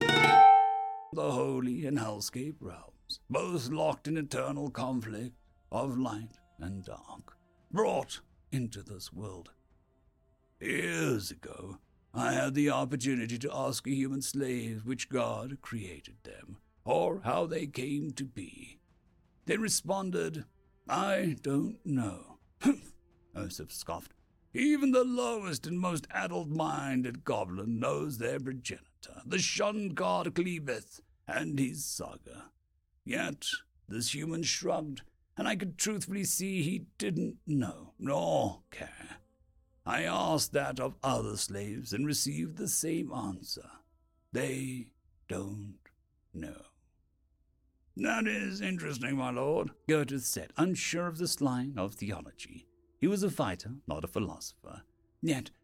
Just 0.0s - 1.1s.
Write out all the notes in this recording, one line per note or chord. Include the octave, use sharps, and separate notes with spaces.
A#4
F#5
A4
G5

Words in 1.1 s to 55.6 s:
the holy and hellscape realms, both locked in eternal conflict of light and dark, brought into this world. Years ago, I had the opportunity to ask a human slave which god created them, or how they came to be. They responded, I don't know. Ursuf scoffed. Even the lowest and most addled-minded goblin knows their progenitor, the shunned god Klebeth, and his saga. Yet this human shrugged, and I could truthfully see he didn't know nor care. I asked that of other slaves and received the same answer. They don't know. That is interesting, my lord, Gertrude said, unsure of this line of theology. He was a fighter, not a philosopher. Yet